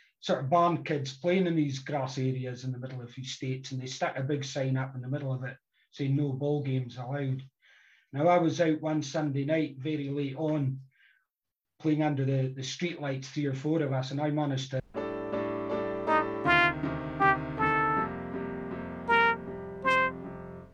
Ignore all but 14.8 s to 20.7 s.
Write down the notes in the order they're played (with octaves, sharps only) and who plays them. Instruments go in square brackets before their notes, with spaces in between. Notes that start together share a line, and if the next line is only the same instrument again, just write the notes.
[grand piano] A2 G3 D4 A4 D5
A2 G3 D4 A4 D5
A2 G3 D4 A4 D5
[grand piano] A2 G3 D4 A4 D5 [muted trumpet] D#4
[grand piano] D2 C3 D#3 [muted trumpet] F4
[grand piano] D2 C3 D#3
[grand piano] D2 C3 D#3 [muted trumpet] G4
[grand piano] D2 C3 D#3 [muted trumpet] A4
[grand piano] F2 C3 G3 A#3
F2 C3 G3 A#3
F2 C3 G3 A#3
[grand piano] F2 C3 G3 A#3 [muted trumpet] A#4
[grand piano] F2 C3 G3
[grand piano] F2 C3 G3 [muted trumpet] C5
[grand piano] F2 C3 G3